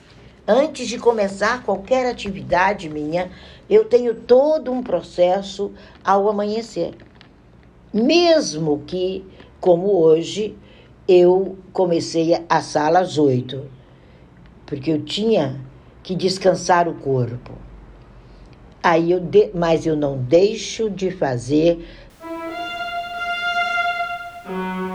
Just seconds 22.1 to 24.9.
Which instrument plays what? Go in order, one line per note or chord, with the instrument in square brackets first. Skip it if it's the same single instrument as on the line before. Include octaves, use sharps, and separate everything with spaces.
[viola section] E4
F5
F5
F#3